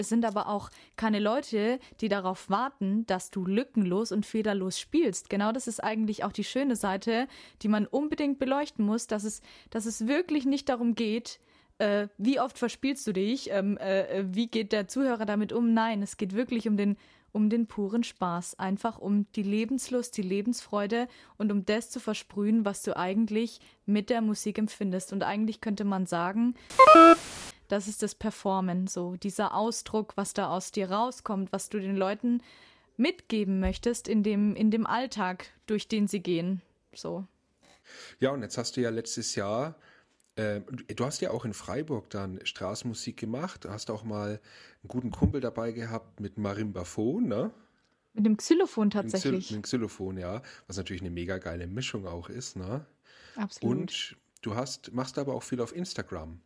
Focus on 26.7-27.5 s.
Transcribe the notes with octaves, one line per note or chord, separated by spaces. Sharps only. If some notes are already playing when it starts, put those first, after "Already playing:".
C5
D#5
E4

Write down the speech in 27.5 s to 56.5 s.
das ist das Performen, so dieser Ausdruck, was da aus dir rauskommt, was du den Leuten mitgeben möchtest in dem, in dem Alltag, durch den sie gehen. So. Ja, und jetzt hast du ja letztes Jahr äh, du hast ja auch in Freiburg dann Straßenmusik gemacht. Hast auch mal einen guten Kumpel dabei gehabt mit Marimbaphon, ne? Mit dem Xylophon tatsächlich. Mit dem Xylophon, ja. Was natürlich eine mega geile Mischung auch ist, ne? Absolut. Und du hast, machst aber auch viel auf Instagram.